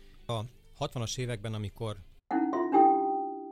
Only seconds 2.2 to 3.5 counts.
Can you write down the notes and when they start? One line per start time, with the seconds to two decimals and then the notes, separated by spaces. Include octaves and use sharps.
2.31 C#4 D#4 E4 F#5
2.53 F4 E5 C6
2.72 D4 E4 G4 G5 D#6